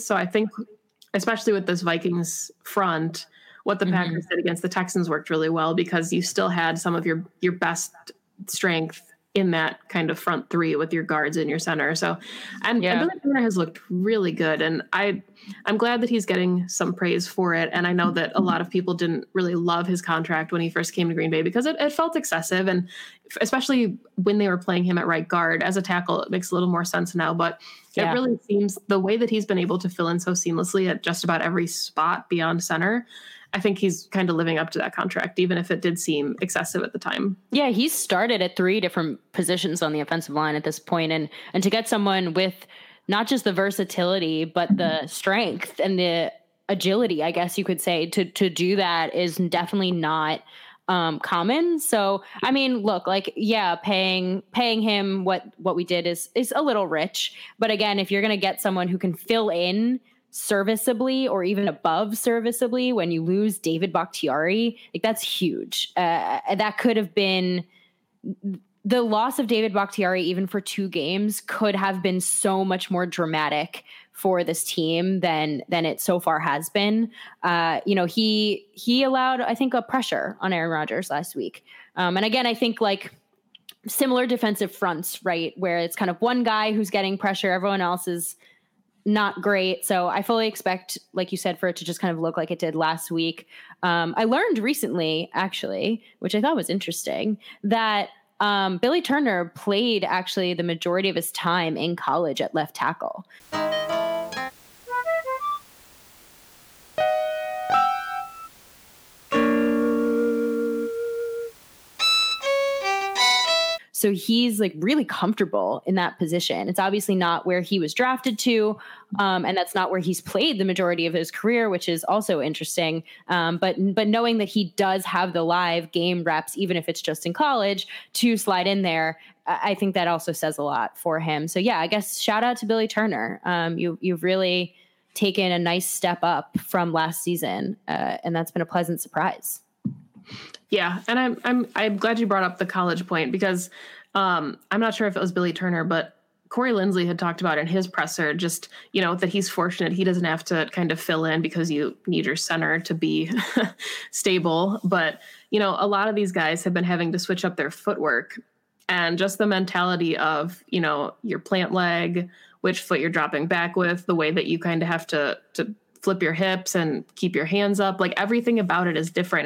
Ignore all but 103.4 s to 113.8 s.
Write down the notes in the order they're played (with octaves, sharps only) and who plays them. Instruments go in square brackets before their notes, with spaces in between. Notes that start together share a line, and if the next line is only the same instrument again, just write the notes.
[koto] D#3 G#3 E4 [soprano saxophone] D#4
[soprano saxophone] D#5
[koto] F3 A3 [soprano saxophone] E4
[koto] C4 G#5
[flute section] B4
E5
C5
D6
[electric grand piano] D#5 F#5
F#5 G5 E6
[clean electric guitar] A#3 D4 C#5 [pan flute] A#4
[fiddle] E6
C#5
G4
F#5 B5
E5